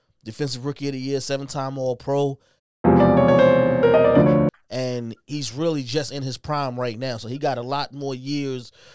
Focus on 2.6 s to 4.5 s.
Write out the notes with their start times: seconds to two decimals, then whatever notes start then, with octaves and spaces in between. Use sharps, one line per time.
2.84 E1 E2 C3 F3
3.00 D5
3.17 C#5
3.28 C#5
3.39 C5
3.83 A#4
3.94 D#5
4.04 D5
4.15 D2 D3 F3 D5
4.26 C#5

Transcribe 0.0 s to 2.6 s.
defensive rookie of the year, seven time all pro,